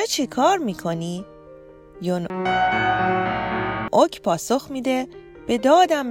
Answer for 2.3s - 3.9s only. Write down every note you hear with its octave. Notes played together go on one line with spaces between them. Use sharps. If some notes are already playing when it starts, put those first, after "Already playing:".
Already playing: F#3
B1 F#5
A2 F#5
F#3
B1
A2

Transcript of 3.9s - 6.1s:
اوک پاسخ میده به دادم